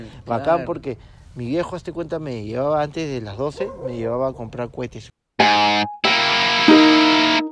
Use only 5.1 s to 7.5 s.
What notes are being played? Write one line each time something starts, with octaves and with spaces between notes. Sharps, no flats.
G#2 G#5
A#3 E4 G5
D#4 A#4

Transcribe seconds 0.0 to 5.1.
Bacán claro. porque mi viejo, hazte cuenta, me llevaba antes de las 12, me llevaba a comprar cohetes,